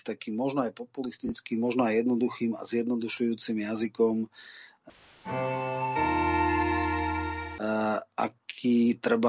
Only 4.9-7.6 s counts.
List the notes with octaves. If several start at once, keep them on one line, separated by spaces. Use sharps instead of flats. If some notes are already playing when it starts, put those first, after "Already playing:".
C3 A5
E2 D#4 F4 A#4 C#7